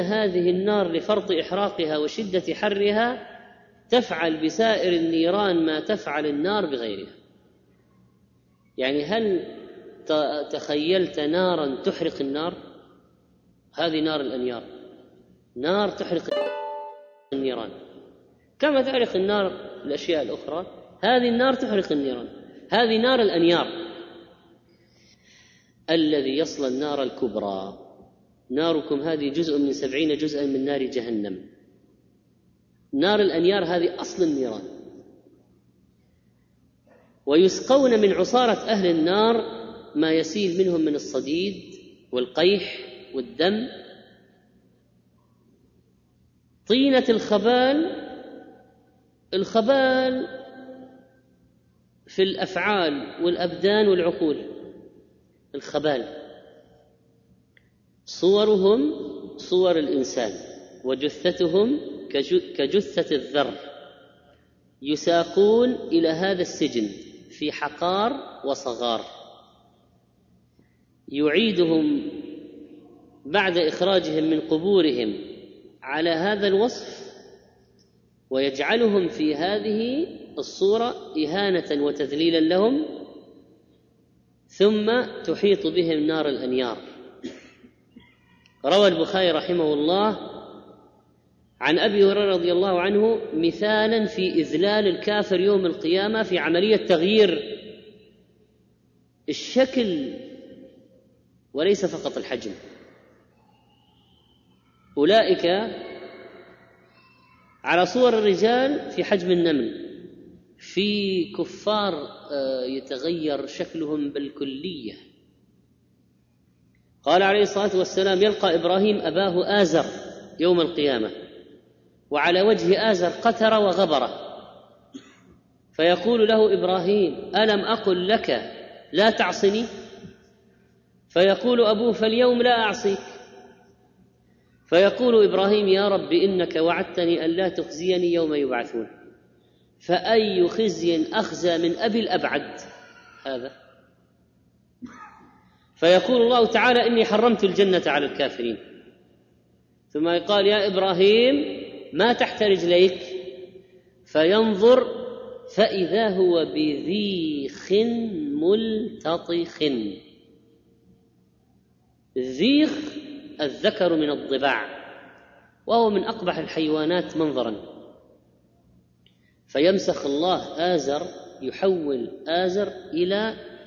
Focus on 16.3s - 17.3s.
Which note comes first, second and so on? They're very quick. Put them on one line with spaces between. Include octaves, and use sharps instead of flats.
D5 G#4 A5 B4